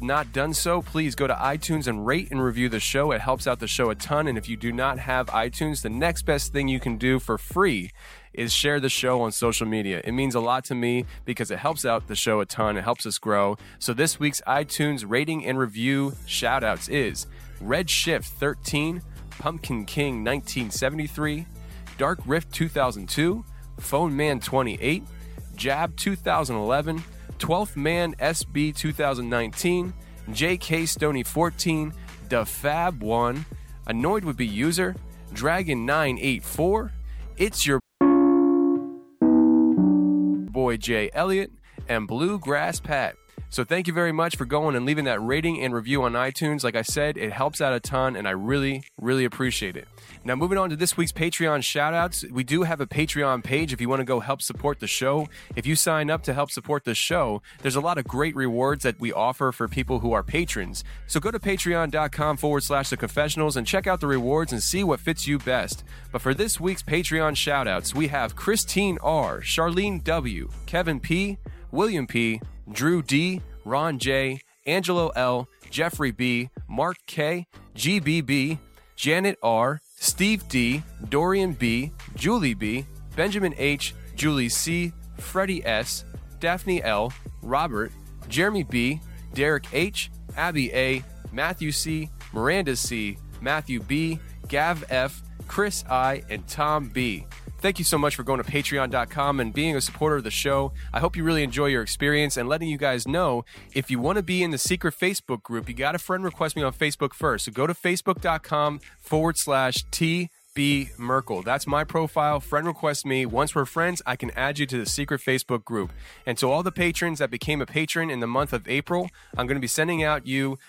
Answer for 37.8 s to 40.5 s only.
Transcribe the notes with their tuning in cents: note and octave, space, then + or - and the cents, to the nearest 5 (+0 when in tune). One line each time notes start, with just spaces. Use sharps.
C#4 +35 F4 +0 C#6 -10
B3 +0 D#4 +40
F#3 +0 D4 +0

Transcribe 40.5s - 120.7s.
Boy Jay Elliott, and Bluegrass Pat. So thank you very much for going and leaving that rating and review on iTunes. Like I said, it helps out a ton and I really, really appreciate it. Now, moving on to this week's Patreon shoutouts, we do have a Patreon page if you want to go help support the show. If you sign up to help support the show, there's a lot of great rewards that we offer for people who are patrons. So go to patreon.com forward slash the confessionals and check out the rewards and see what fits you best. But for this week's Patreon shoutouts, we have Christine R., Charlene W., Kevin P., William P., Drew D., Ron J., Angelo L., Jeffrey B., Mark K., GBB, Janet R., Steve D., Dorian B., Julie B., Benjamin H., Julie C., Freddie S., Daphne L., Robert, Jeremy B., Derek H., Abby A., Matthew C., Miranda C., Matthew B., Gav F., Chris I., and Tom B. Thank you so much for going to patreon.com and being a supporter of the show. I hope you really enjoy your experience and letting you guys know if you want to be in the secret Facebook group, you got a friend request me on Facebook first. So go to facebook.com forward slash T B Merkel. That's my profile. Friend request me. Once we're friends, I can add you to the secret Facebook group. And to all the patrons that became a patron in the month of April, I'm going to be sending out you